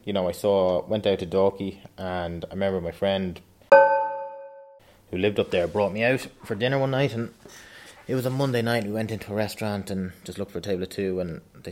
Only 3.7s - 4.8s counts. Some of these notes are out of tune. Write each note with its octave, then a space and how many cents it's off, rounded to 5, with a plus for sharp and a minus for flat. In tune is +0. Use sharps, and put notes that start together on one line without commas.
C#5 -15 A5 +0